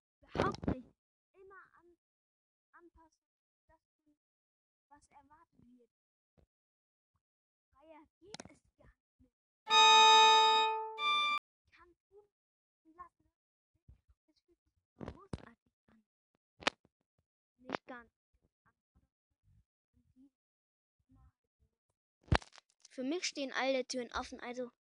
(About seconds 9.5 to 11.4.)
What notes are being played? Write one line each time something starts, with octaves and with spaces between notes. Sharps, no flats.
A4 D#6
D6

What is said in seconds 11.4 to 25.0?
Ich kann tun und lassen. Es fühlt sich großartig. Nicht ganz. Für mich stehen alle Türen offen, also